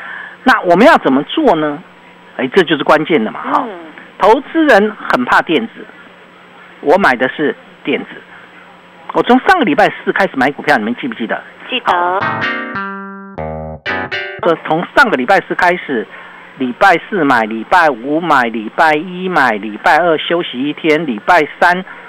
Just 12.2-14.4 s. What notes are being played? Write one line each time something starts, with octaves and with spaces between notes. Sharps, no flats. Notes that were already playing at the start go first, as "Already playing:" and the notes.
A2 C3 D#3 A3 D#4
A#3 C4 D4 F#4 D#5 F5
G3
D#2
F#2 B3 E4 F#4 G4 D5
F#4 G4 D5 F5